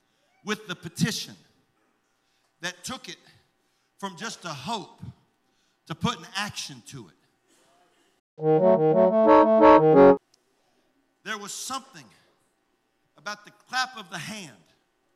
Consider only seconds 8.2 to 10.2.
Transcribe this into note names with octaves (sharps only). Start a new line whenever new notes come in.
D#3
F#3 A3
D#3
F#3 A3
A3
D#4 A4 C#5
A3
D#4 A4 C#5
D#3
F#3 C#4 G#4